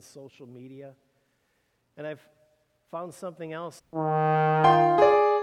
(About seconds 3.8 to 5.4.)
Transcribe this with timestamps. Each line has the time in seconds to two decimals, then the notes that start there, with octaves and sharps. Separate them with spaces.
3.96 D#3
4.64 F4 G5 C6
4.98 G#4 D5